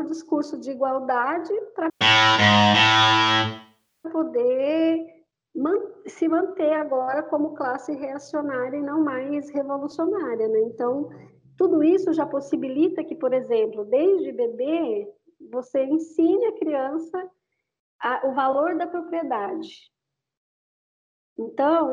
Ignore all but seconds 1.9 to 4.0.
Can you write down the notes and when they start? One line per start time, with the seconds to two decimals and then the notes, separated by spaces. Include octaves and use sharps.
2.01 A2
2.39 G#2
2.74 A2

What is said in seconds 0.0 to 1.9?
discurso de igualdade para